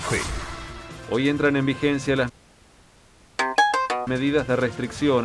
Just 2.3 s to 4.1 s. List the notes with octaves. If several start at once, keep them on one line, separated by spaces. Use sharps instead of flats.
C3
G#5
C5
B2